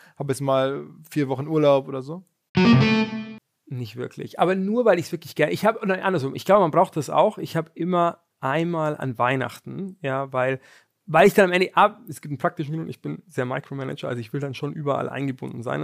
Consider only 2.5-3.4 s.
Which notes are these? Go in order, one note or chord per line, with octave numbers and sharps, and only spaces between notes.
F#3
A#3
C3
A3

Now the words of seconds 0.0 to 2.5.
habe jetzt mal vier Wochen Urlaub oder so?